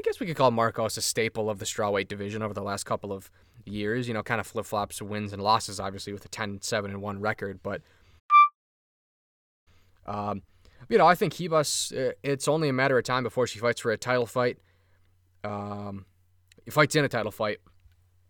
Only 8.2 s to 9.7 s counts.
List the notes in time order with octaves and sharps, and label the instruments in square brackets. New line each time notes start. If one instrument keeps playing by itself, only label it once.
[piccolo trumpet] D6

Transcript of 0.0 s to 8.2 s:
guess we could call Markos a staple of the strawweight division over the last couple of years. You know, kind of flip flops wins and losses, obviously, with a 10 7 and 1 record. But,